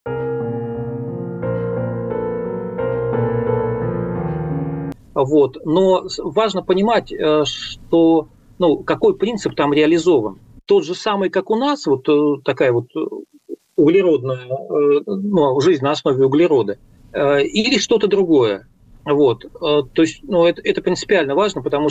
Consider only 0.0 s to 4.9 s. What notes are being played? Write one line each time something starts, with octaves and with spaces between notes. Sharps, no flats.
C2 G#4 A#4
A#2
C2
F3
A#1 A#4 C5
B4
A#2 A#4 C5
A#1 A4 B4
F#3
B1 A#4 C5
A#2 A4 B4
B1 A4 B4
F3
D#2
C#3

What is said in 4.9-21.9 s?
Вот. Но важно понимать, э, что ну, какой принцип там реализован. Тот же самый, как у нас, вот э, такая вот углеродная э, ну, жизнь на основе углерода, или что-то другое. Вот. То есть ну, это, это принципиально важно, потому